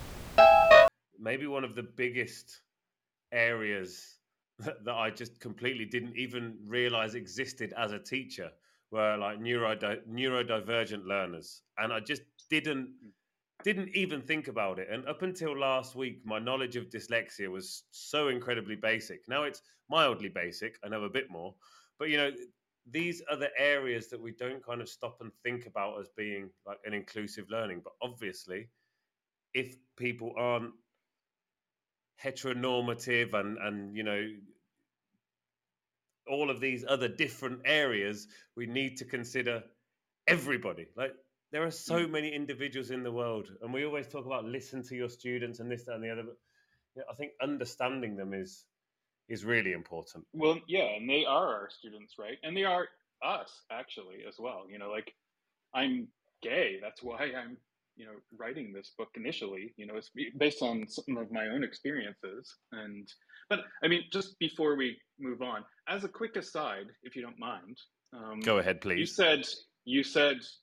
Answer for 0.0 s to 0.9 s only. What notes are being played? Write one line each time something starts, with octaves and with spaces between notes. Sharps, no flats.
E5 G5 G#5
B4 C#5 D#5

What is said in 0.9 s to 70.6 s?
maybe one of the biggest areas that, that i just completely didn't even realize existed as a teacher were like neuro neurodivergent learners. And i just didn't hmm didn't even think about it. And up until last week, my knowledge of dyslexia was so incredibly basic. Now it's mildly basic. I know a bit more. But, you know, these are the areas that we don't kind of stop and think about as being like an inclusive learning. But obviously, if people aren't heteronormative and and you know all of these other different areas, we need to consider everybody. Like there are so mm. many individuals in the world, and we always talk about listen to your students and this, that, and the other. But you know, I think understanding them is is really important. Well, yeah, and they are our students, right? And they are us actually as well. You know, like I'm gay. That's why I'm you know writing this book initially you know it's based on some of my own experiences and but i mean just before we move on as a quick aside if you don't mind um, go ahead please you said you said